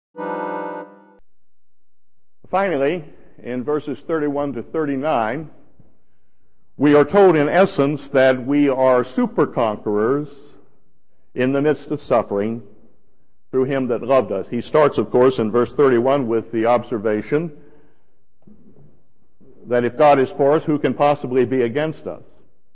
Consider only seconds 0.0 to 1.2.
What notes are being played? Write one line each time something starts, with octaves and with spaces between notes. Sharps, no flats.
F3 G3 D4 D#4 B4